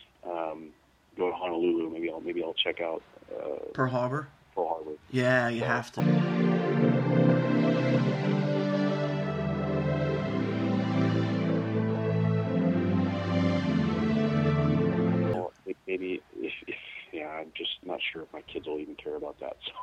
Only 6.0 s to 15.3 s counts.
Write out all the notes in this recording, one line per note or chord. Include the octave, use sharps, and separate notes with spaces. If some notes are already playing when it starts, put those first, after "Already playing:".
Already playing: D3 F3 A#3 D4 F4
G4
A4
C3 E3 A#3 D4 C5
E5
D3 G3 D4
D5
E5
E2 D3 G3 E5
C5
A2 E3 G3 C4
D5
A2 E3 A3
E5
G2 F3 C4
D5
C5
E2 D3 A3 D5
E5
D5
A2 F3 A3 C4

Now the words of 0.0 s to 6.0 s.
um, go to Honolulu, maybe I'll maybe I'll check out uh, Pearl Harbor. Yeah, you So have to.